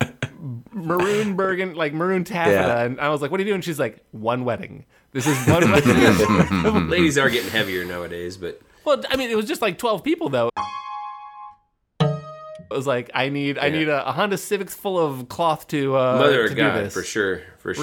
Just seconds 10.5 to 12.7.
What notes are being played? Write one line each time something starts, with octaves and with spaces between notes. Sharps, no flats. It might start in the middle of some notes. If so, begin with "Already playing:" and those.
G#5 C6 C#6
D3 D#5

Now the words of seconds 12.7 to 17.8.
It was like, I need, I need a, a Honda Civics full of cloth to uh, mother to of do God, this. for sure, for sure.